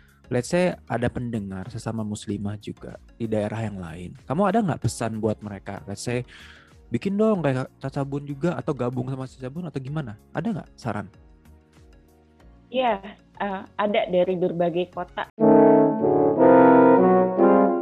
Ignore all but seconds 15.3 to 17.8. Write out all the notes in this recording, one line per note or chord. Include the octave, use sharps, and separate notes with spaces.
D#3 A3 C#4
F#2 A2 D3 F#3 G#3
C3 F3 C4 E4 A#4 B4
B1 F#3
G3 G#3 C4 F4